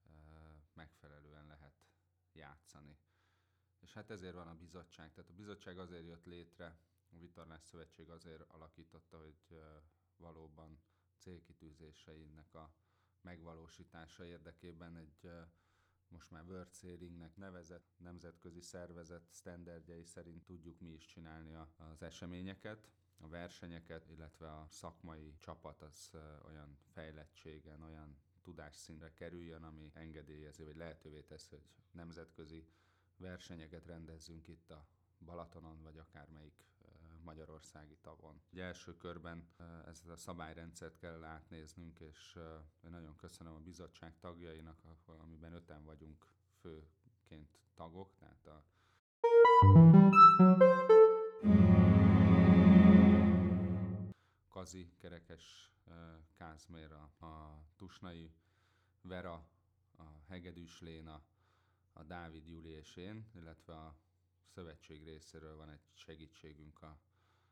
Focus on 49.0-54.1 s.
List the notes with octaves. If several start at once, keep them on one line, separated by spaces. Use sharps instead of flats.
A#4
B5
G2
E3
G3
E6
F#3
C5
A4
F2 G#2 F#3 G#3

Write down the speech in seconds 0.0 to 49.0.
megfelelően lehet játszani. És hát ezért van a bizottság. Tehát a bizottság azért jött létre, a Vitorlás Szövetség azért alakította, hogy valóban célkitűzéseinek a megvalósítása érdekében egy most már World Sailing-nek nevezett nemzetközi szervezet standardjai szerint tudjuk mi is csinálni az eseményeket a versenyeket, illetve a szakmai csapat az olyan fejlettségen, olyan tudásszintre kerüljön, ami engedélyezi, vagy lehetővé tesz, hogy nemzetközi versenyeket rendezzünk itt a Balatonon, vagy akármelyik magyarországi tavon. Egy első körben ezt a szabályrendszert kell átnéznünk, és nagyon köszönöm a bizottság tagjainak, amiben öten vagyunk főként tagok, tehát a